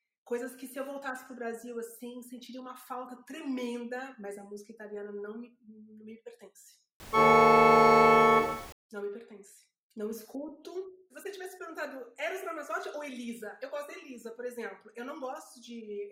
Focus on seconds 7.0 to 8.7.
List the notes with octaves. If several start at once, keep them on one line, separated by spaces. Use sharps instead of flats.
D#2 A4 C#6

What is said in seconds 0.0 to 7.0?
coisas que se eu voltasse pro Brasil assim, sentiria uma falta tremenda, mas a música italiana não me, não me pertence.